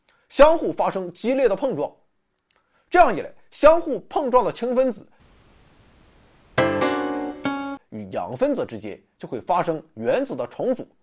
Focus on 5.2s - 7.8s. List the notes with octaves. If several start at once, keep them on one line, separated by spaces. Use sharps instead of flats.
G2 D3 E4 C5 E5
A#3 C#4 D4 F#4 C5
C#4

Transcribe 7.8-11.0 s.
与氧分子之间就会发生原子的重组，